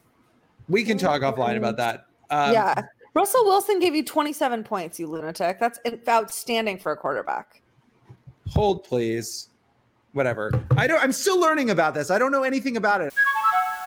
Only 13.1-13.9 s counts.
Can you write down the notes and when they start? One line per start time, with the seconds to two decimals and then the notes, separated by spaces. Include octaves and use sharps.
13.17 G#6
13.26 C#6
13.35 A5
13.44 E6
13.52 F#5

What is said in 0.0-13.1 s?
We can talk offline about that. Um, yeah. Russell Wilson gave you 27 points, you lunatic. That's outstanding for a quarterback. Hold, please. Whatever. I don't. I'm still learning about this. I don't know anything about it.